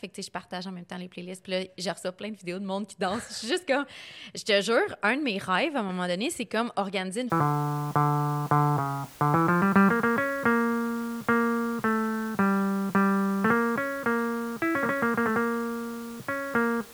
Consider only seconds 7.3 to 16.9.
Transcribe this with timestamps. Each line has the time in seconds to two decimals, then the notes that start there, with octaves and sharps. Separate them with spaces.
7.32 E3
7.40 D3
7.96 D3
8.51 D3
8.78 C#3
9.21 D3
9.34 E3
9.48 F3
9.62 G3
9.76 G3
9.90 A#3
10.03 A#3
10.18 C#4
10.45 A#3
11.29 A#3
11.84 A3
12.39 G3
12.95 G3
13.44 A3
13.50 A#3
13.78 C#4
14.06 A#3
14.62 E4
14.75 C#4
14.83 A#3
14.89 C#4
15.02 A#3
15.17 A#3
15.26 A3
15.36 A#3
16.28 C#4
16.55 A#3